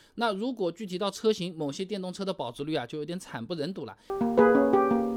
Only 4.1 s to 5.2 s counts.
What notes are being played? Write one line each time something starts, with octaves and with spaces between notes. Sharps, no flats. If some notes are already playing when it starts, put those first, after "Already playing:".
Already playing: G4
A#3
A#3 G#4 B4
C#4
G4
A#3